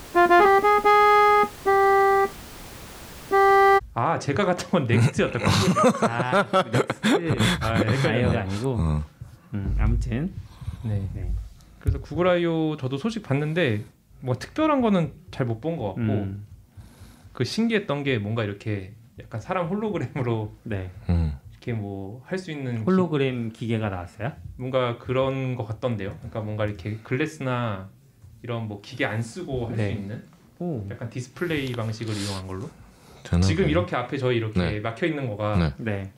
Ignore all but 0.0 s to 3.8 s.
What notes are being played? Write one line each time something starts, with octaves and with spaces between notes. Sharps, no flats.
F4
F4
G#4
G4
G#4
G#4
G4
G4